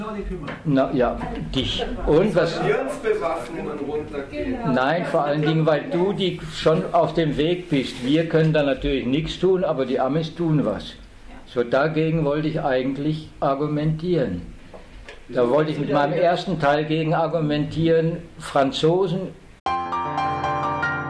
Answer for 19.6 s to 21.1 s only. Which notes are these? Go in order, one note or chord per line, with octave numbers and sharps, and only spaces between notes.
F2 G5 C6
F2
A#5 D6
D3
G5 C6
F1
D3 G5 C6
F1 A#5 D6
D3 F6 A#6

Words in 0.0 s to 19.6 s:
alle kümmern. Na ja, dich. Und was? Wir uns bewaffnen und runtergehen. Nein, vor allen Dingen, weil du die schon auf dem Weg bist. Wir können da natürlich nichts tun, aber die Amis tun was. So dagegen wollte ich eigentlich argumentieren. Da wollte ich mit meinem ersten Teil gegen argumentieren, Franzosen